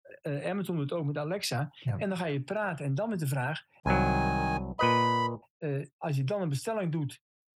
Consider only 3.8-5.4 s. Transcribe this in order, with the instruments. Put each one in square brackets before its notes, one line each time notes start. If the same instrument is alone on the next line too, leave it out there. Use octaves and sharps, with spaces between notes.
[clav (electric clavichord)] C2 F#3 [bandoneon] D#3 G#5
[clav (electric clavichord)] A#2 B4 D#5 [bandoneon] B5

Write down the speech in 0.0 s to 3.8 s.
uh, Amazon doet ook met Alexa. Ja. En dan ga je praten en dan met de vraag,